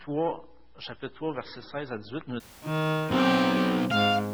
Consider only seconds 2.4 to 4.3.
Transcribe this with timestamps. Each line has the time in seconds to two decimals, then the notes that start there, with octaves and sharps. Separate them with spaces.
2.65 D#3
3.11 B1 C4 G4
3.91 G#2 F5